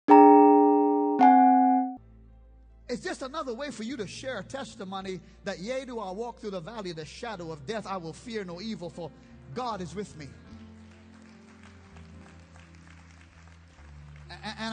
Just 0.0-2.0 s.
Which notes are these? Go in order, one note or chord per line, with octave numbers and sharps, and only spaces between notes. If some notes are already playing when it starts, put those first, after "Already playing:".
D4 G#4 G5 A#5
C4 F#5 G#5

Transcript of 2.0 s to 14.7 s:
is just another way for you to share testimony that, yea, do I walk through the valley of the shadow of death, I will fear no evil, for God is with me. And